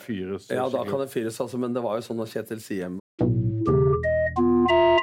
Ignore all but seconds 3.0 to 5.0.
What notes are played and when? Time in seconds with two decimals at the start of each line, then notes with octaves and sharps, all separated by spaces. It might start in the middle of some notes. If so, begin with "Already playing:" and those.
3.21 B1 A2
3.67 E1 C#3 G4
4.03 D#5
4.37 B3 F4
4.69 F4 E5 A#5